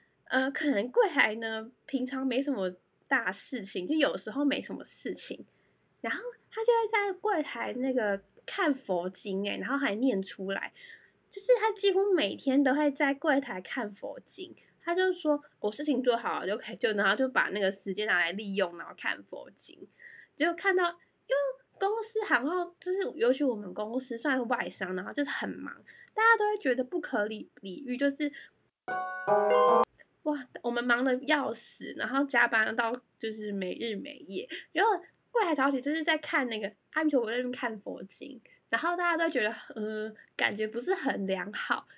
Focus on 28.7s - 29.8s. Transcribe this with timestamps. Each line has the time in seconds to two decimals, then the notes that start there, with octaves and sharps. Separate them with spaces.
28.88 C#5 F#5
29.27 G3 G#3
29.50 B4 C6
29.68 A3 A#3